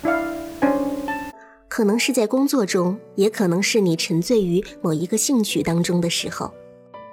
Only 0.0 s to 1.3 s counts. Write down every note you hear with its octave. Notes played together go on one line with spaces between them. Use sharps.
D4 E4 D5 F5
C#4 D4 C5 G#5
A5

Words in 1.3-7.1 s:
可能是在工作中，也可能是你沉醉于某一个兴趣当中的时候。